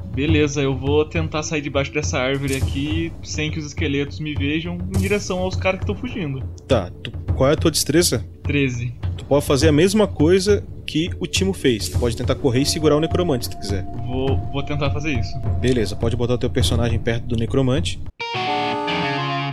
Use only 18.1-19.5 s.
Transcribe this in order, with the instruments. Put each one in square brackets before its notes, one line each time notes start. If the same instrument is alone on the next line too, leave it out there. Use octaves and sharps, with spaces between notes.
[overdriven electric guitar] A#4
[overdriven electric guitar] A#2 F#5 [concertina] F#4
[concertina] D4 G#4
[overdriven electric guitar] F2 D#3
C#3
[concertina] F4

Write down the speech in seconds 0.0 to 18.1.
Beleza, eu vou tentar sair debaixo dessa árvore aqui sem que os esqueletos me vejam em direção aos caras que estão fugindo. Tá, tu- qual é a tua destreza? 13. Tu pode fazer a mesma coisa que o Timo fez. Tu pode tentar correr e segurar o necromante se tu quiser. Vou, vou tentar fazer isso. Beleza, pode botar o teu personagem perto do necromante.